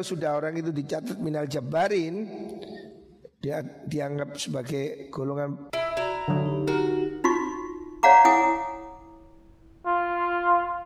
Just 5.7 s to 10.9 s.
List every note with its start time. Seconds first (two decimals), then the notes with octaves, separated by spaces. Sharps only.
5.73 E4
5.97 E4 F#4 D5 A#5
6.28 D3 F#3
6.46 D#4 G4
6.68 F#4 A#4
7.24 D#4 F4 F#4 C#6
8.03 C#5 D5 F5 F#5 A#5 D6
8.25 E4 F#5 G#5 D6 D#6
9.87 F4